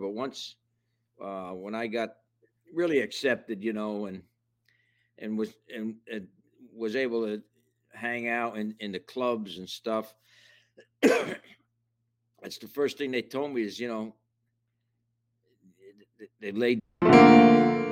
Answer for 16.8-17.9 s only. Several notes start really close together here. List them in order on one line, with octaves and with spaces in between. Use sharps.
F3 A3 D3 A#3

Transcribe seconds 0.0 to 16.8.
but once uh when I got really accepted, you know, and and was and, and was able to hang out in, in the clubs and stuff. That's the first thing they told me is, you know, they- laid